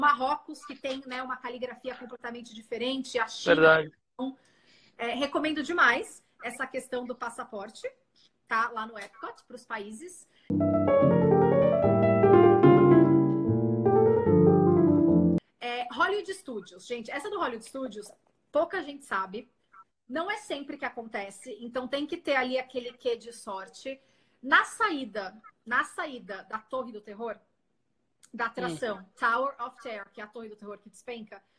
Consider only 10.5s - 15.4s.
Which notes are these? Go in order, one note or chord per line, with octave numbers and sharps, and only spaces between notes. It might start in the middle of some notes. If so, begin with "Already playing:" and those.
Already playing: G2 E3 A#3
E5
E5
C#5
C#3 F3 A3 D5
A#4
A4
G4
A#4
C#5
D5
E5
A2 G3 A#3 E5
E5
G4
F4
G4
C#3 G3 A#3 F4
F4
E4
E4
A#2 A3
G4
A4
A#4
A#4
G2 D3 F3 A4
G4
F4
E4
D4
E4
F2 E3 A3 D4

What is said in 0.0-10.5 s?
Marrocos que tem né, uma caligrafia completamente diferente, a China. verdade. É, recomendo demais essa questão do passaporte, tá? Lá no Epcot, para os países.